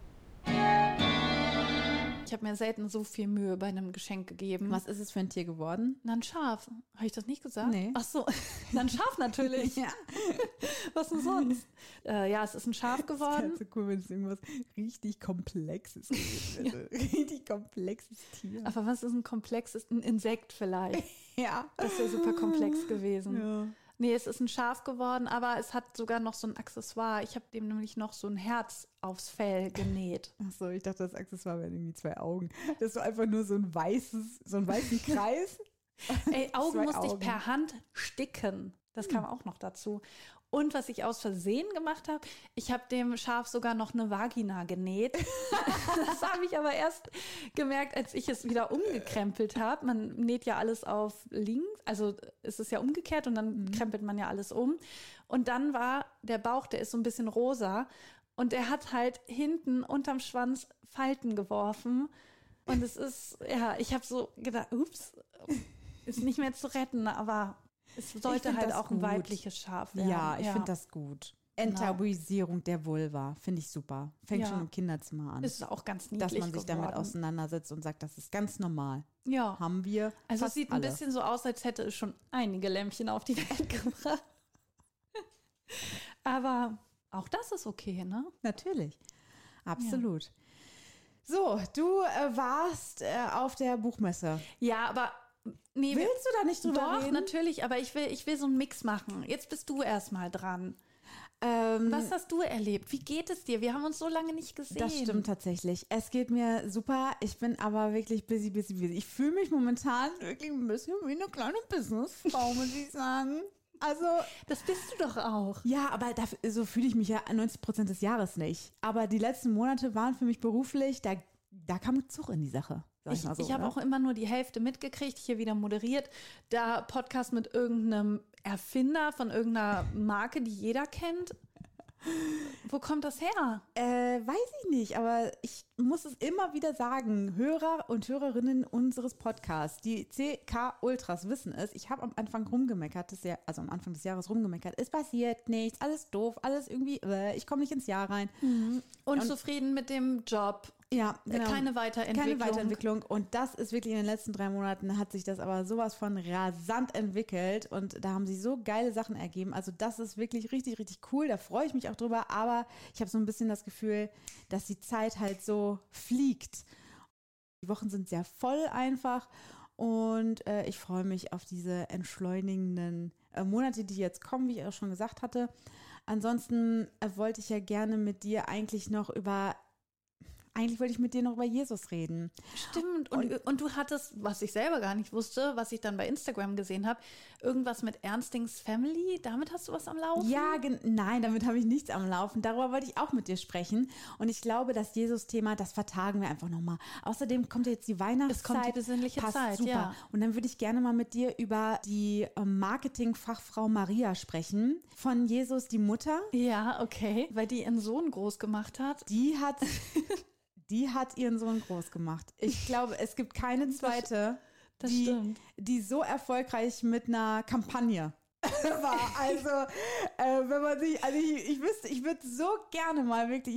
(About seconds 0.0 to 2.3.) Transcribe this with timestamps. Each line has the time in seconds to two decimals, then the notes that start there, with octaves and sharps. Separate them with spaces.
0.46 D3 A#3 F#4 G#4 D#5 G#5
0.99 D#2 D3 G#3 B3 D4 E4 E5 C#6
1.46 C2 A2 C#4